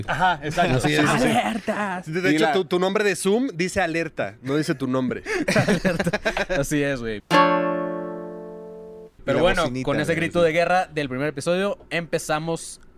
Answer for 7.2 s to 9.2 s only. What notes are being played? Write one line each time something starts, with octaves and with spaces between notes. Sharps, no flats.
F3 A3 D4 C#5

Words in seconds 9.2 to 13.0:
Pero bueno, bocinita, con ese grito de guerra del primer episodio, empezamos